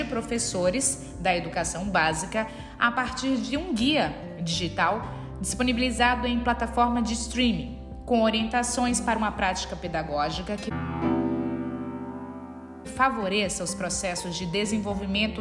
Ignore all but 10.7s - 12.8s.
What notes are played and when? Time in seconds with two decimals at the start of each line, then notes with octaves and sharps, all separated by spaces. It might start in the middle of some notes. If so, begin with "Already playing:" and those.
Already playing: E2 C3 E3 B3 E4
11.02 C3 G3 B3 E4